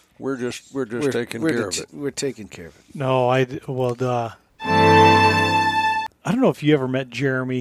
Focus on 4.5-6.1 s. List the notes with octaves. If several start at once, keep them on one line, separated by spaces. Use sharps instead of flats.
G2 E3 A3 C4 A5